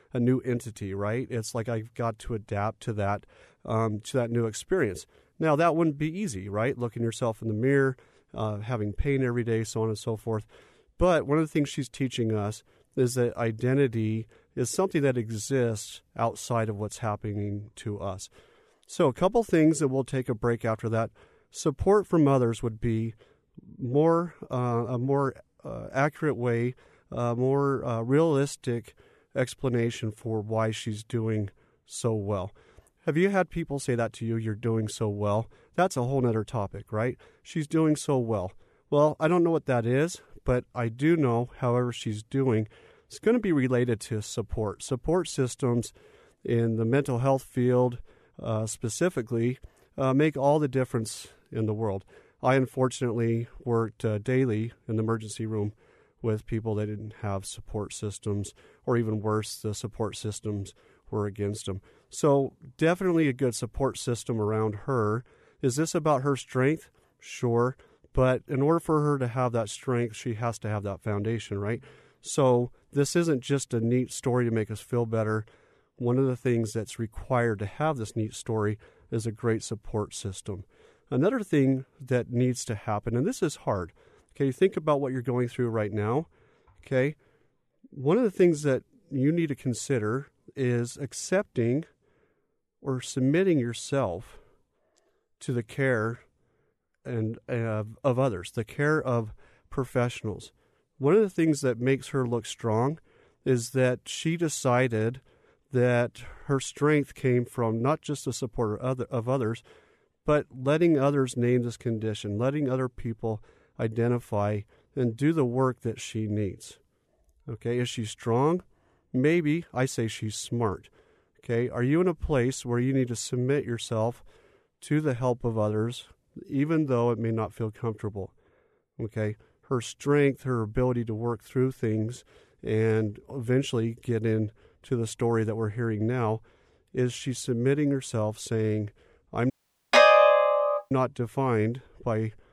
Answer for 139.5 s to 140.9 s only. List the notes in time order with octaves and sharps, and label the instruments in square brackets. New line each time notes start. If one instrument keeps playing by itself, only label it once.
[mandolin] C5 D5 D#5 G#5